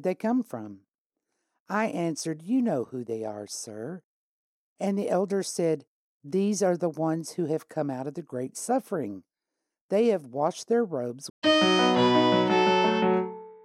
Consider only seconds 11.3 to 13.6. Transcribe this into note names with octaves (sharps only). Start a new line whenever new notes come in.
D#4 D#5
F#3
B3
B2 B4
D#4
F#3
F#3 A4
F#3
A3
F#3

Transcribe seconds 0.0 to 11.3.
they come from? I answered, You know who they are, sir. And the elder said, These are the ones who have come out of the great suffering. They have washed their robes